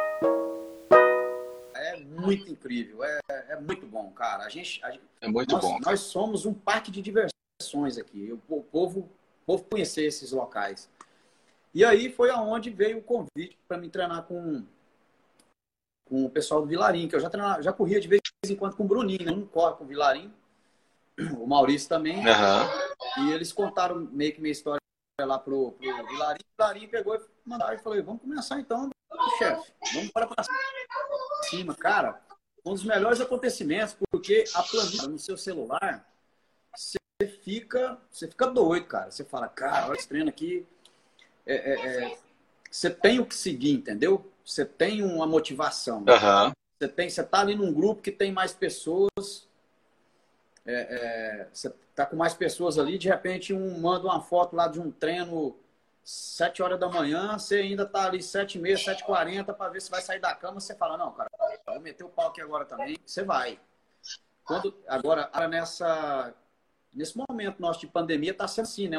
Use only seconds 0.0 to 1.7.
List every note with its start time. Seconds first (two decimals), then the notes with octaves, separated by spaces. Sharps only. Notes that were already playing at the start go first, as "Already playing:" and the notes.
Already playing: D#5
0.22 E4 A#4 C#5
0.91 F#4 B4 D#5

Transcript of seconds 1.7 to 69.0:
É muito incrível, é, é muito bom, cara. A gente, a, é muito nós, bom. Nós somos um parque de diversão aqui, o povo, o povo conhecer esses locais. E aí foi aonde veio o convite para me treinar com, com o pessoal do Vilarim, que eu já, treinava, já corria de vez em quando com o Bruninho, né? um corre com o Vilarim, o Maurício também. Uhum. E eles contaram meio que minha história lá pro, pro Vilarim. O Vilarim pegou e mandaram e falou: vamos começar então, chefe, vamos para pra cima. Cara, um dos melhores acontecimentos, porque a planilha no seu celular, você fica, você fica doido, cara. Você fala, cara, olha esse treino aqui. É, é, é... Você tem o que seguir, entendeu? Você tem uma motivação. Uhum. Você, tem, você tá ali num grupo que tem mais pessoas. É, é, você tá com mais pessoas ali, de repente um manda uma foto lá de um treino 7 horas da manhã, você ainda tá ali 7 e meia, 7 e 40 para ver se vai sair da cama, você fala, não, cara, vou meter o pau aqui agora também, você vai. Quando, agora, nessa Nesse momento nosso de pandemia está sendo assim, né?